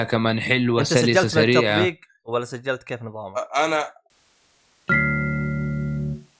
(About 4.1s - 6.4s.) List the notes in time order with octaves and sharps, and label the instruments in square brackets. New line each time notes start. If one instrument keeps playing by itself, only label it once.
[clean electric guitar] D2 F#3 [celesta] F6 B6 C7